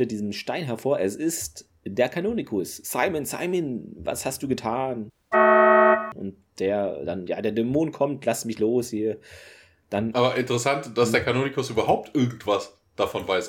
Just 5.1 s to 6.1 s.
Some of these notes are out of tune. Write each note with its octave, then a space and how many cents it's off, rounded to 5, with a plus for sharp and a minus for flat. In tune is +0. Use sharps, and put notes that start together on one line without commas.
A3 +0 F#4 +0 D#5 +30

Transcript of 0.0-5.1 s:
diesem Stein hervor? Es ist der Kanonikus. Simon, Simon, was hast du getan?